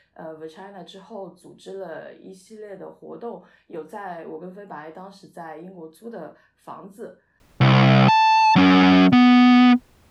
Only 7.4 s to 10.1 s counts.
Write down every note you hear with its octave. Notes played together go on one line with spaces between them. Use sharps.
C2
A5
F#3 C#4
B3